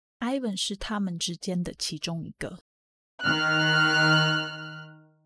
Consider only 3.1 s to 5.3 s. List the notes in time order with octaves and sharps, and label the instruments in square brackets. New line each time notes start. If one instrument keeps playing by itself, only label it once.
[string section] D#3 F6 F#6